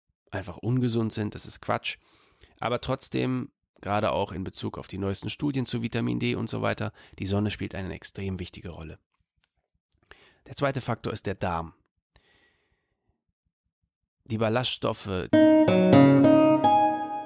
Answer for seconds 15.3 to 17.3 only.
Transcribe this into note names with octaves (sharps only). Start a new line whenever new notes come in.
D#4
F#3
C#3
D#4
G#5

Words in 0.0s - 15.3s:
einfach ungesund sind, das ist Quatsch. Aber trotzdem, gerade auch in Bezug auf die neuesten Studien zu Vitamin D und so weiter, die Sonne spielt eine extrem wichtige Rolle. Der zweite Faktor ist der Darm. Die Ballaststoffe,